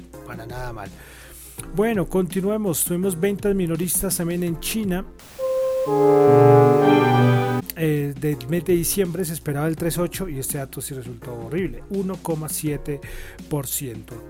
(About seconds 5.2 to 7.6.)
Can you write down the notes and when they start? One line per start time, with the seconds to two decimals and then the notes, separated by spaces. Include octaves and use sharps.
5.40 C5
5.88 D3 G#4
6.27 B2
6.81 G3 D4 G5
7.19 B3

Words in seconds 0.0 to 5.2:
para nada mal. Bueno, continuemos. Tuvimos ventas minoristas también en China.